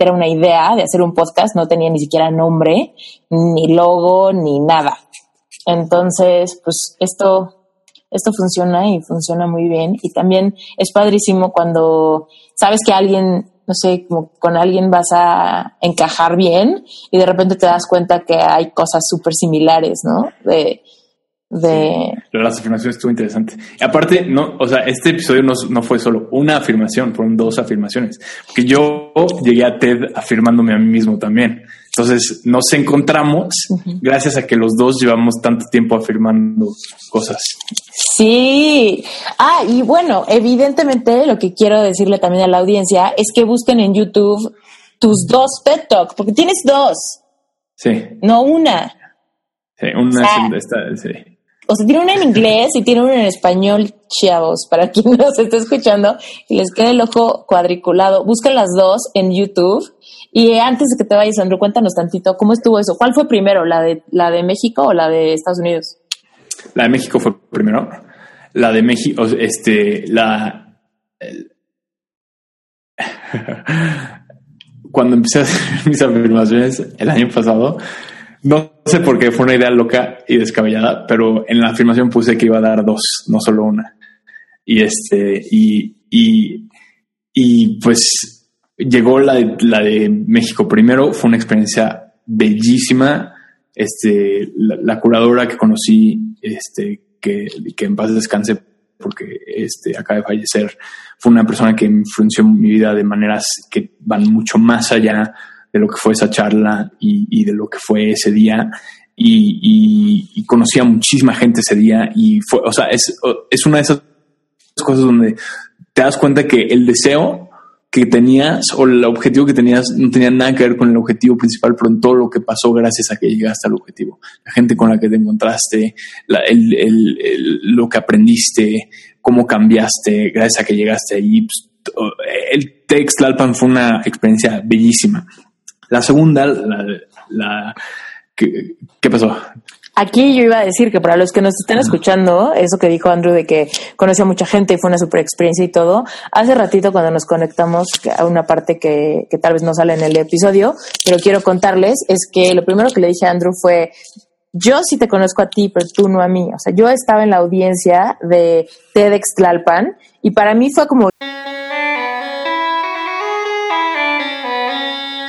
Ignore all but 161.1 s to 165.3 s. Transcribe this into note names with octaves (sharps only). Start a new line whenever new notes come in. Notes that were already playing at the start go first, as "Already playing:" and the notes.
C#4
C#4
D4
B3
C#4
E4
F#4
E4
F#4
G#4
G#4
E4
D4
C#4
B3
C#4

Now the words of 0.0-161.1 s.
era una idea de hacer un podcast, no tenía ni siquiera nombre, ni logo, ni nada. Entonces, pues esto esto funciona y funciona muy bien. Y también es padrísimo cuando sabes que alguien, no sé, como con alguien vas a encajar bien y de repente te das cuenta que hay cosas súper similares, ¿no? De, de... las afirmaciones estuvo interesante. Aparte, no, o sea, este episodio no, no, fue solo una afirmación, fueron dos afirmaciones. Porque yo llegué a TED afirmándome a mí mismo también. Entonces nos encontramos gracias a que los dos llevamos tanto tiempo afirmando cosas. Sí. Ah, y bueno, evidentemente lo que quiero decirle también a la audiencia es que busquen en YouTube tus dos TED Talk, porque tienes dos. Sí. No una. Sí, una está, sí. O sea, tiene una en inglés y tiene una en español, chavos, para quien nos esté escuchando y les quede el ojo cuadriculado. Busquen las dos en YouTube. Y antes de que te vayas, Andrew, cuéntanos tantito, ¿cómo estuvo eso? ¿Cuál fue primero, la de, la de México o la de Estados Unidos? La de México fue primero. La de México, este, la... Cuando empecé a hacer mis afirmaciones el año pasado, no sé por qué fue una idea loca y descabellada, pero en la afirmación puse que iba a dar dos, no solo una. Y este, y, y, y pues llegó la de, la de México primero, fue una experiencia bellísima. Este, la, curadora que conocí, este, que, que en paz descanse porque este, acaba de fallecer, fue una persona que influenció mi vida de maneras que van mucho más allá de lo que fue esa charla y, de lo que fue ese día. Y, y, conocí a muchísima gente ese día y fue, o sea, es, es una de esas cosas donde te das cuenta que el deseo que tenías o el objetivo que tenías no tenía nada que ver con el objetivo principal, pero en todo lo que pasó gracias a que llegaste al objetivo. La gente con la que te encontraste, el, el, lo que aprendiste, cómo cambiaste gracias a que llegaste ahí. Pues, el Text Lalpan fue una experiencia bellísima. La segunda, la, la ¿qué, ¿qué, pasó? Aquí yo iba a decir que para los que nos estén escuchando, eso que dijo Andrew de que conoció a mucha gente y fue una super experiencia y todo, hace ratito cuando nos conectamos a una parte que, que tal vez no sale en el episodio, pero quiero contarles, es que lo primero que le dije a Andrew fue, yo sí te conozco a ti, pero tú no a mí. O sea, yo estaba en la audiencia de TEDx Tlalpan y para mí fue como